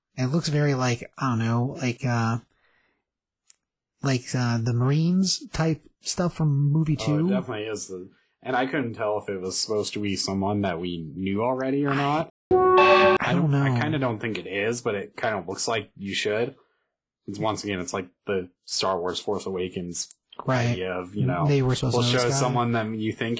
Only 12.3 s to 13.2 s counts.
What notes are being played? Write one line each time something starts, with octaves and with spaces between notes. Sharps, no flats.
F#4
G#2 D5 G5 A5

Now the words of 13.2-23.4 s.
I don't know. I kind of don't think it is, but it kind of looks like you should. It's once again, it's like the Star Wars Force Awakens right. idea of you know They were supposed we'll to know show someone that you think